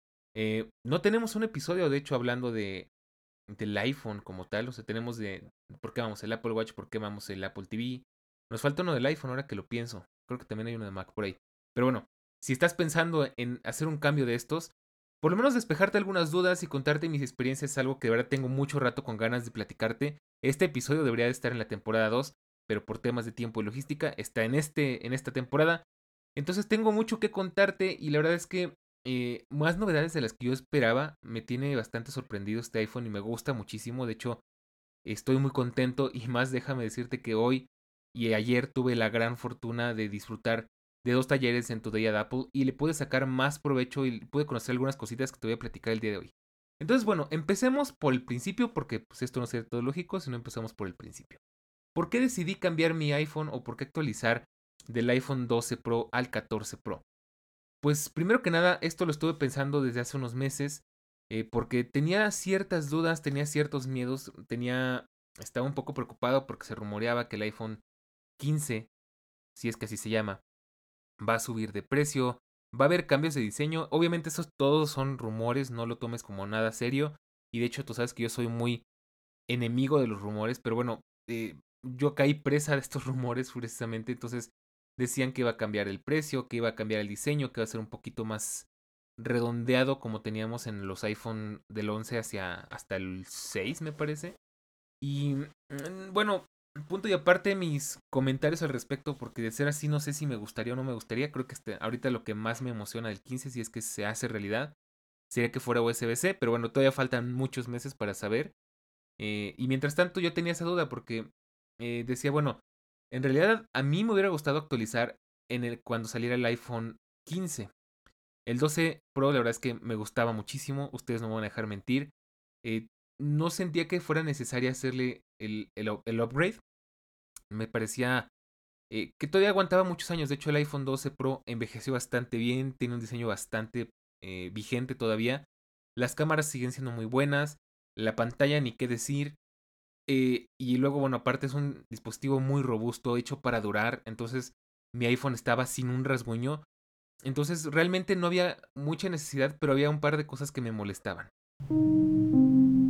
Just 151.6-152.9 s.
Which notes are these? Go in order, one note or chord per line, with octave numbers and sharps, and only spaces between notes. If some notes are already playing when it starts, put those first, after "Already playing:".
Already playing: C#3
A#2 D#4
F#3
F#3
A#2
C#3 C4
F#3
F#3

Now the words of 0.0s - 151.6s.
eh, no tenemos un episodio, de hecho, hablando de del iPhone como tal. O sea, tenemos de por qué vamos el Apple Watch, por qué vamos el Apple TV. Nos falta uno del iPhone ahora que lo pienso. Creo que también hay uno de Mac por ahí. Pero bueno, si estás pensando en hacer un cambio de estos, por lo menos despejarte algunas dudas y contarte mis experiencias es algo que de verdad tengo mucho rato con ganas de platicarte. Este episodio debería de estar en la temporada 2, pero por temas de tiempo y logística está en, este, en esta temporada. Entonces tengo mucho que contarte y la verdad es que eh, más novedades de las que yo esperaba. Me tiene bastante sorprendido este iPhone y me gusta muchísimo. De hecho, estoy muy contento y más déjame decirte que hoy y ayer tuve la gran fortuna de disfrutar de dos talleres en Today at Apple y le pude sacar más provecho y pude conocer algunas cositas que te voy a platicar el día de hoy. Entonces, bueno, empecemos por el principio porque pues, esto no es todo lógico, sino empezamos por el principio. ¿Por qué decidí cambiar mi iPhone o por qué actualizar del iPhone 12 Pro al 14 Pro? Pues primero que nada, esto lo estuve pensando desde hace unos meses, eh, porque tenía ciertas dudas, tenía ciertos miedos, tenía, estaba un poco preocupado porque se rumoreaba que el iPhone 15, si es que así se llama, va a subir de precio, va a haber cambios de diseño, obviamente esos todos son rumores, no lo tomes como nada serio, y de hecho tú sabes que yo soy muy enemigo de los rumores, pero bueno, eh, yo caí presa de estos rumores precisamente, entonces decían que iba a cambiar el precio, que iba a cambiar el diseño, que iba a ser un poquito más redondeado como teníamos en los iPhone del 11 hacia hasta el 6, me parece. Y mm, bueno, punto y aparte mis comentarios al respecto, porque de ser así no sé si me gustaría o no me gustaría. Creo que este, ahorita lo que más me emociona del 15, si es que se hace realidad, sería que fuera USB-C, pero bueno, todavía faltan muchos meses para saber. Eh, y mientras tanto yo tenía esa duda porque eh, decía, bueno, en realidad a mí me hubiera gustado actualizar en el, cuando saliera el iPhone 15. El 12 Pro la verdad es que me gustaba muchísimo, ustedes no me van a dejar mentir. Eh, no sentía que fuera necesario hacerle el, upgrade. Me parecía eh, que todavía aguantaba muchos años. De hecho, el iPhone 12 Pro envejeció bastante bien, tiene un diseño bastante eh, vigente todavía. Las cámaras siguen siendo muy buenas, la pantalla ni qué decir. Eh, y luego, bueno, aparte es un dispositivo muy robusto, hecho para durar. Entonces, mi iPhone estaba sin un rasguño. Entonces, realmente no había mucha necesidad, pero había un par de cosas que me molestaban.